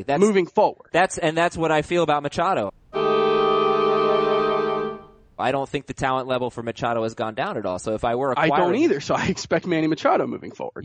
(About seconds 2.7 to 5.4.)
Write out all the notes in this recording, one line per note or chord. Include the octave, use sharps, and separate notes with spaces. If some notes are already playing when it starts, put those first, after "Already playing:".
D#3 G#3 A3 G4 D#5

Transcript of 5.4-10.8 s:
I don't think the talent level for Machado has gone down at all. So if I were I don't either, so I expect Manny Machado moving forward.